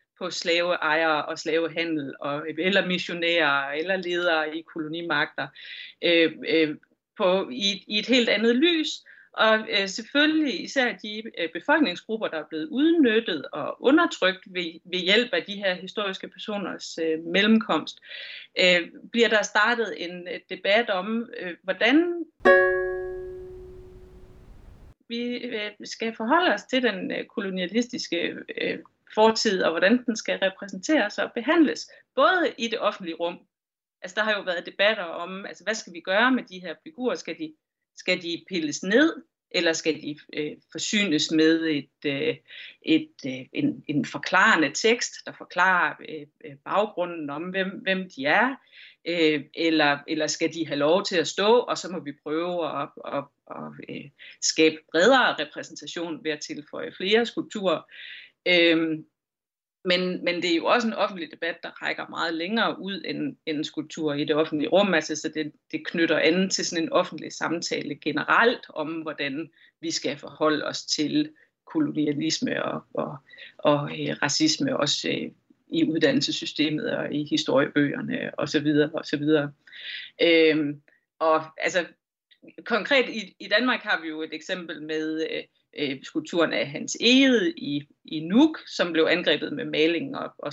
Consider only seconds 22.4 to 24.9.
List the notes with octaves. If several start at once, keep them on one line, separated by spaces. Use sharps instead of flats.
F#4 C#5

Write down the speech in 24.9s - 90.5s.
vi øh, skal forholde os til den øh, kolonialistiske øh, fortid, og hvordan den skal repræsenteres og behandles, både i det offentlige rum. Altså der har jo været debatter om, altså hvad skal vi gøre med de her figurer? Skal de, skal de pilles ned? Eller skal de øh, forsynes med et, øh, et, øh, en, en forklarende tekst, der forklarer øh, øh, baggrunden om, hvem, hvem de er, øh, eller, eller skal de have lov til at stå, og så må vi prøve at, at, at, at øh, skabe bredere repræsentation ved at tilføje flere skulpturer. Øh, men, men det er jo også en offentlig debat, der rækker meget længere ud end, end skulptur i det offentlige rum. Altså, så det, det knytter an til sådan en offentlig samtale generelt om, hvordan vi skal forholde os til kolonialisme og, og, og øh, racisme også øh, i uddannelsessystemet og i historiebøgerne osv. osv. Øhm, og altså, konkret i, i Danmark har vi jo et eksempel med øh, øh, skulpturen af Hans Egede i, i Nuuk, som blev angrebet med maling og, og